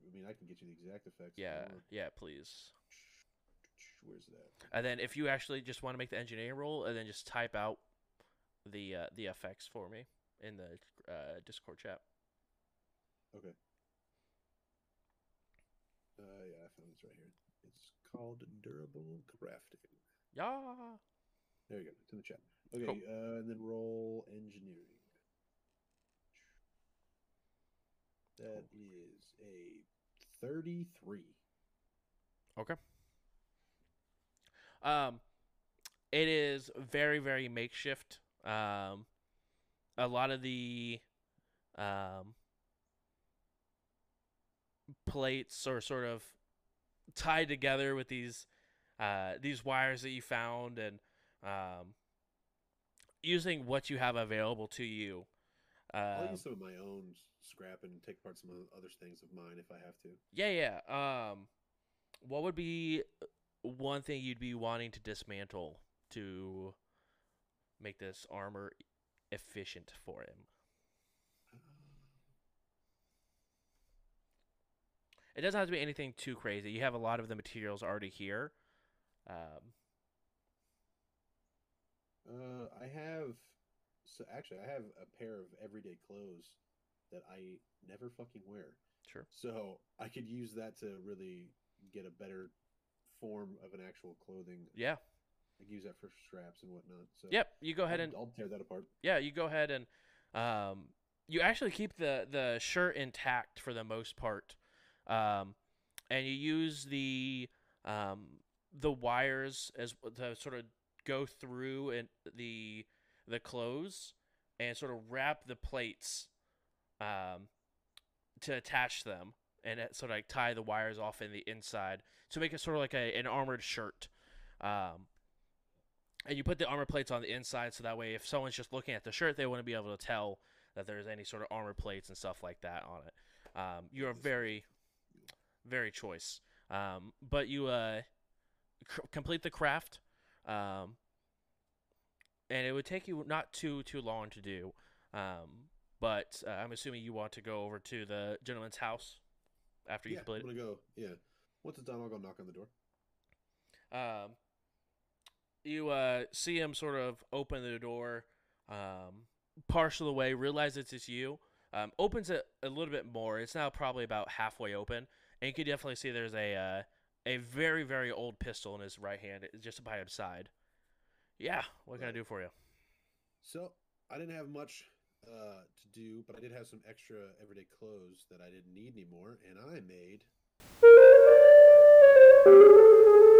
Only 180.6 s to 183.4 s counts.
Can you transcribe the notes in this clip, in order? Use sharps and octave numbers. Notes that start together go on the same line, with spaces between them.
A#4
C5
C#5
D5
C#5
C5
C#5
G4
G#4
A4
G#4
G#4
A4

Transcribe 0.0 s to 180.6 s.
I mean, I can get you the exact effects. Yeah, yeah, please. Where's that? And then if you actually just want to make the engineering roll, and then just type out the uh, the effects for me in the uh, Discord chat. Okay. Uh, yeah, I found this right here. It's called durable crafting. Yeah. There you go. It's in the chat. Okay, Cool. uh, and then roll engineering. That is a thirty-three. Okay. Um, it is very very makeshift. Um, a lot of the um plates are sort of tied together with these uh these wires that you found and um using what you have available to you. Uh, I'll Um, use some of my own scrap and take apart some of the other things of mine if I have to. Yeah, yeah. Um, what would be one thing you'd be wanting to dismantle to make this armor efficient for him? It doesn't have to be anything too crazy. You have a lot of the materials already here. Um, Uh, I have. So actually, I have a pair of everyday clothes that I never fucking wear. sure. So I could use that to really get a better form of an actual clothing. Yeah. I could use that for straps and whatnot. So Yep. You go ahead I'll, and I'll tear that apart. yeah, you go ahead and um, you actually keep the the shirt intact for the most part, um, and you use the um, the wires as to sort of go through and the the clothes and sort of wrap the plates um, to attach them and sort of like tie the wires off in the inside to make it sort of like a, an armored shirt. Um, and you put the armor plates on the inside so that way if someone's just looking at the shirt, they wouldn't be able to tell that there's any sort of armor plates and stuff like that on it. Um, you are very, very choice. Um, but you uh, c- complete the craft, um, and it would take you not too too long to do. Um, but uh, I'm assuming you want to go over to the gentleman's house after you yeah, complete I'm gonna go. Yeah. Once it's done, I'll go knock on the door. Um, you uh, see him sort of open the door, um, partial away, realizes it's you. Um, opens it a little bit more. It's now probably about halfway open, and you can definitely see there's a uh, a very very old pistol in his right hand, It's just by his side. Yeah, what can I do for you? So I didn't have much uh, to do, but I did have some extra everyday clothes that I didn't need anymore, and I made